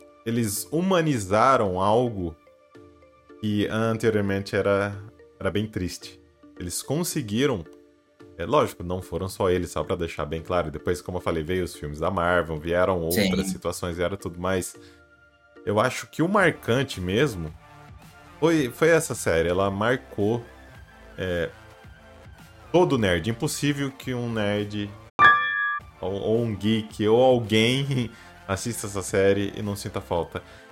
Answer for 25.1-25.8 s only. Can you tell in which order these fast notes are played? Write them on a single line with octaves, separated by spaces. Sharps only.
D6 A6 G#6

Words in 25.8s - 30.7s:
ou, ou um geek, ou alguém assista essa série e não sinta falta.